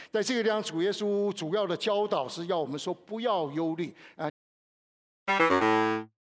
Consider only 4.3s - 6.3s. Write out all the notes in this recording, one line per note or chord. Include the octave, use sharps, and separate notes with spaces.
G3
E3
F#2
A2